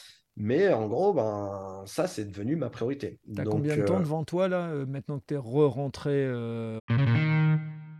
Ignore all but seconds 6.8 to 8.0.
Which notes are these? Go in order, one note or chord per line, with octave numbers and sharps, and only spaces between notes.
A#2
C#3
A#2
D#3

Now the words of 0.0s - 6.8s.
Mais en gros, ben, ça, c'est devenu ma priorité. T'as combien de temps euh, devant toi, là, euh, maintenant que tu es re-rentré euh,